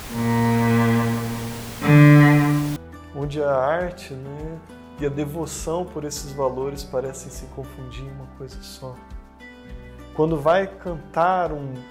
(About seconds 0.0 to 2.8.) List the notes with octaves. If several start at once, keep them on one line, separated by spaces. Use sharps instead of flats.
A#2
D3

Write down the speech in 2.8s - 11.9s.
onde a arte né, e a devoção por esses valores parecem se confundir em uma coisa só. Quando vai cantar um